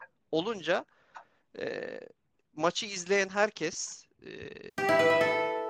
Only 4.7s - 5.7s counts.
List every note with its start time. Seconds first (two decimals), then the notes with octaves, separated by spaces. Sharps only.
4.78 G4
4.89 E4
4.99 B4
5.10 E5
5.21 A4